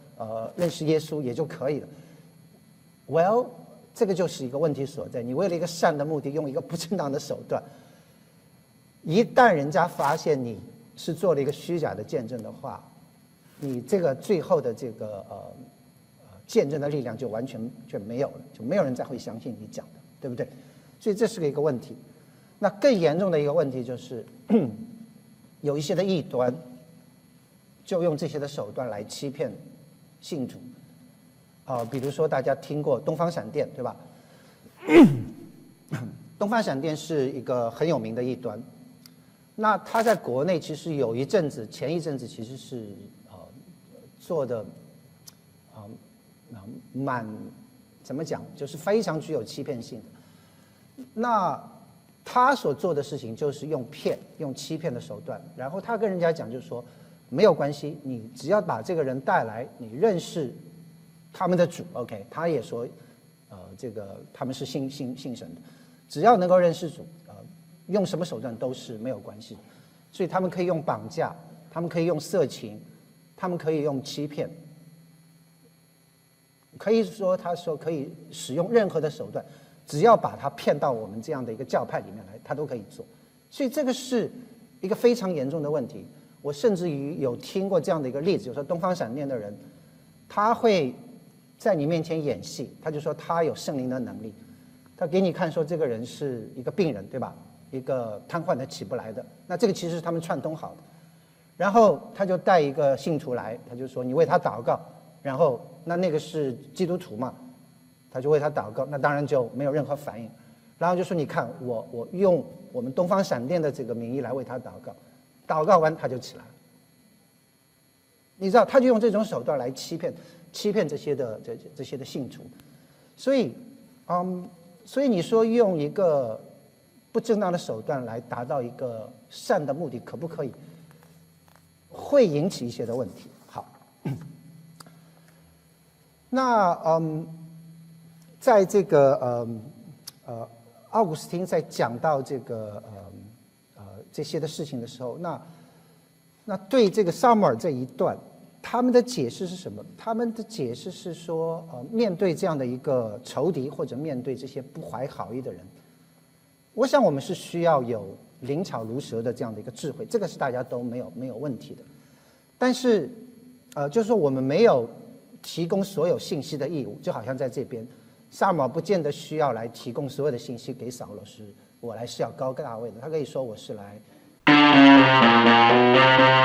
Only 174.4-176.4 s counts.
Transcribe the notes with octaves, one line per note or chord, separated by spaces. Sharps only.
D3
C#3
C3
A#2
A#2
B2
C3
C3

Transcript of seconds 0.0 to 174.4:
呃认识耶稣也就可以了。Well，这个就是一个问题所在。你为了一个善的目的，用一个不正当的手段，一旦人家发现你。是做了一个虚假的见证的话，你这个最后的这个呃见证的力量就完全就没有了，就没有人再会相信你讲的，对不对？所以这是个一个问题。那更严重的一个问题就是，有一些的异端就用这些的手段来欺骗信徒。啊，比如说大家听过东方闪电，对吧？东方闪电是一个很有名的异端。那他在国内其实有一阵子，前一阵子其实是呃做的啊蛮怎么讲，就是非常具有欺骗性的。那他所做的事情就是用骗、用欺骗的手段，然后他跟人家讲，就是说没有关系，你只要把这个人带来，你认识 他们的主，OK？他也说呃这个他们是信信信神的，只要能够认识主。呃用什么手段都是没有关系，所以他们可以用绑架，他们可以用色情，他们可以用欺骗，可以说他说可以使用任何的手段，只要把他骗到我们这样的一个教派里面来，他都可以做。所以这个是一个非常严重的问题。我甚至于有听过这样的一个例子，就说东方闪电的人，他会在你面前演戏，他就说他有圣灵的能力，他给你看说这个人是一个病人，对吧？一个瘫痪的起不来的，那这个其实是他们串通好的。然后他就带一个信徒来，他就说你为他祷告，然后那那个是基督徒嘛，他就为他祷告，那当然就没有任何反应。然后就说你看我我用我们东方闪电的这个名义来为他祷告。祷告完他就起来了，你知道，他就用这种手段来欺骗、欺骗这些的这这些的信徒，所以，嗯，所以你说用一个不正当的手段来达到一个善的目的，可不可以？会引起一些的问题。好，那嗯，在这个呃呃，奥古斯丁在讲到这个呃。这些的事情的时候，那那对这个萨姆尔这一段，他们的解释是什么？他们的解释是说，呃，面对这样的一个仇敌，或者面对这些不怀好意的人，我想我们是需要有灵巧如蛇的这样的一个智慧，这个是大家都没有没有问题的。但是，呃，就是说我们没有提供所有信息的义务，就好像在这边，萨姆尔不见得需要来提供所有的信息给扫罗师。我来是要高个大位的，他可以说我是来